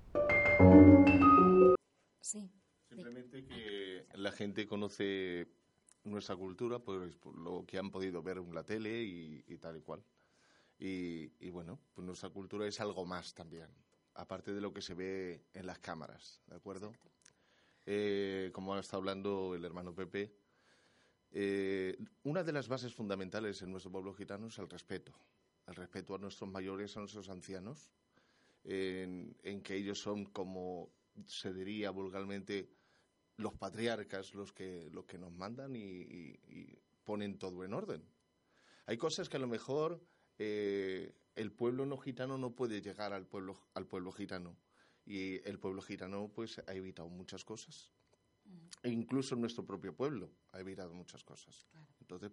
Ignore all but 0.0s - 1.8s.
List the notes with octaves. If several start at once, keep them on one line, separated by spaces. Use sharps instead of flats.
D5
C7
C7
F#2
D4
C#4
E7
D#6
F#3
C5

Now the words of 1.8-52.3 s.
Sí. Simplemente que la gente conoce nuestra cultura pues, por lo que han podido ver en la tele y, tal y cual. Y, bueno, pues nuestra cultura es algo más también, aparte de lo que se ve en las cámaras, ¿de acuerdo? Eh, como estado hablando el hermano Pepe, eh, una de las bases fundamentales en nuestro pueblo gitano es el respeto, el respeto a nuestros mayores, a nuestros ancianos, en, que ellos son como se diría vulgarmente los patriarcas los que, los que nos mandan y, ponen todo en orden. Hay cosas que a lo mejor eh, el pueblo no gitano no puede llegar al pueblo, al pueblo gitano y el pueblo gitano pues ha evitado muchas cosas. E incluso nuestro propio pueblo ha evitado muchas cosas. Entonces,